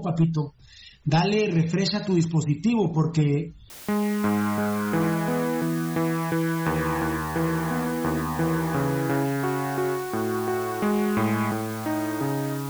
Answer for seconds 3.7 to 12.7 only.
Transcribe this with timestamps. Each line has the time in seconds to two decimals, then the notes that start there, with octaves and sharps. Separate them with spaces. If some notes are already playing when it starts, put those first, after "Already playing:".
3.88 G#3
4.24 G#2
4.58 G#3
4.93 E3
5.28 B3
5.62 E3
5.96 E3
6.32 E3
6.66 D#2
7.01 D#2
7.36 E3
7.71 B3
8.04 D#2
8.39 E3
8.74 C#3
9.09 C#3
9.44 F#4
9.78 F#4
10.13 A2
10.48 F#4
10.82 G#3
11.17 A2
11.52 A2
11.86 D#4
12.21 C#3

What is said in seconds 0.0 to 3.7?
papito? Dale refresca tu dispositivo porque